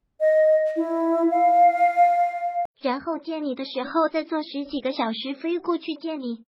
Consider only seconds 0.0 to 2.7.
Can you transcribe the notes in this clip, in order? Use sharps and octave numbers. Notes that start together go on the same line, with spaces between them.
D#5
E4
F5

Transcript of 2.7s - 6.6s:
然后见你的时候，再坐十几个小时飞过去见你。